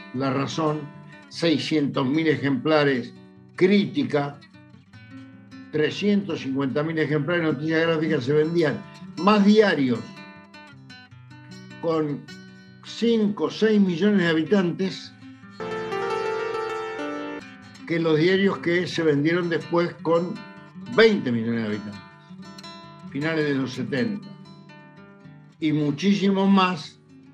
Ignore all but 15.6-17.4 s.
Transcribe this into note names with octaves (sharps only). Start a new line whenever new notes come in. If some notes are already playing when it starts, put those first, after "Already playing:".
Already playing: C2 A#2 F3 A4
A4
G4
A#4
A4
A4
A#4
A4
A4
D4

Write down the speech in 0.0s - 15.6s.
La Razón, 600.000 ejemplares, Crítica, 350.000 ejemplares de noticias gráficas se vendían, más diarios con 5 o 6 millones de habitantes